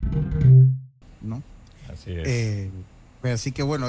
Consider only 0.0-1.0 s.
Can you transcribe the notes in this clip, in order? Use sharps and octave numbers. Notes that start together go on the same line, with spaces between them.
A3
D#3
F3
D#3
C3